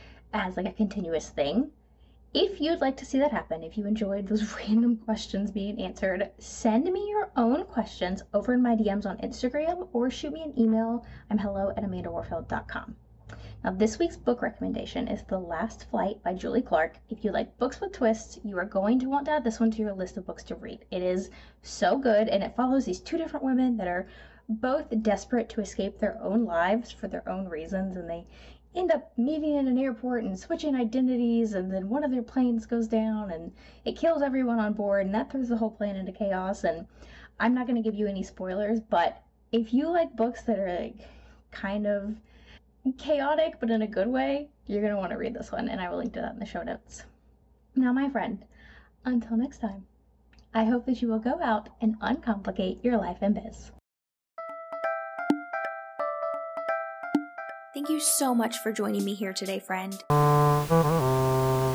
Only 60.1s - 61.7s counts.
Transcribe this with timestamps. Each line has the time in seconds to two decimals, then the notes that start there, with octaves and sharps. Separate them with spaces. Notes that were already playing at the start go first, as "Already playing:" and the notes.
Already playing: D3
60.70 E3
60.83 D3
60.91 E3
61.01 C3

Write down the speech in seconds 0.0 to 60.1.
as like a continuous thing. If you'd like to see that happen, if you enjoyed those random questions being answered, send me your own questions over in my DMs on Instagram or shoot me an email. I'm hello at amandawarfield.com. Now, this week's book recommendation is The Last Flight by Julie Clark. If you like books with twists, you are going to want to add this one to your list of books to read. It is so good, and it follows these two different women that are both desperate to escape their own lives for their own reasons, and they end up meeting in an airport and switching identities, and then one of their planes goes down and it kills everyone on board, and that throws the whole plane into chaos. And I'm not going to give you any spoilers, but if you like books that are like kind of chaotic but in a good way, you're going to want to read this one, and I will link to that in the show notes. Now, my friend, until next time, I hope that you will go out and uncomplicate your life and biz. Thank you so much for joining me here today, friend.